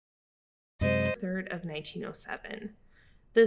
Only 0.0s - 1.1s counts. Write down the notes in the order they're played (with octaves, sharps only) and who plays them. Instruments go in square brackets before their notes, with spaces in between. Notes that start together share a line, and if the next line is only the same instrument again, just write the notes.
[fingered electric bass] F#2 C3 G#3 [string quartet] C5 D#5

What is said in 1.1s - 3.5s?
3rd of 1907. The